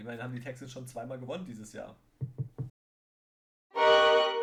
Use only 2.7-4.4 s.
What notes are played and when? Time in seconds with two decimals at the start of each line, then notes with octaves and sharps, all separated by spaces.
3.76 G4 A#4 D#5 C#6 F#6